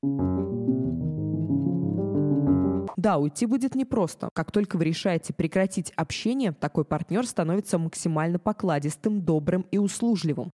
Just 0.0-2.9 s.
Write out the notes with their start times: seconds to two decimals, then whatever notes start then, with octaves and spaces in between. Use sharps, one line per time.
0.03 C#3
0.19 F#2
0.36 G3
0.51 A#2
0.68 C3
0.84 E2
1.01 D#3
1.17 G#2
1.33 E3
1.49 C#3
1.66 F3
1.82 G#2
1.98 G3
2.15 D3
2.31 C#3
2.47 F#2
2.63 G3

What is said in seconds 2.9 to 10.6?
Да, уйти будет непросто. Как только вы решаете прекратить общение, такой партнер становится максимально покладистым, добрым и услужливым.